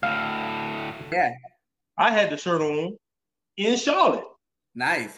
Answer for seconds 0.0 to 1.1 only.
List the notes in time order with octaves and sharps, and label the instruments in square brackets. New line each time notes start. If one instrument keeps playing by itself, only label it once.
[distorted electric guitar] D2 A2 [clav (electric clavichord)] F5